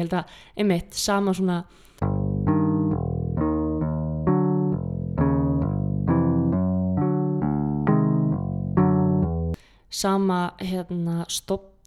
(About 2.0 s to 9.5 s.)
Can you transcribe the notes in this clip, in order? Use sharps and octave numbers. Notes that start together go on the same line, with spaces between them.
G1
G2 D#3
E1
D#2 D#3
D#2
D3 F#3
F1
D#2 C#3
G1
F2 C3 E3
F#2
D3 F#3
D2
C3 D#3 G#3
F#1
F#2 D3 F#3
E2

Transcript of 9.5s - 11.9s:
sama, hérna, stopp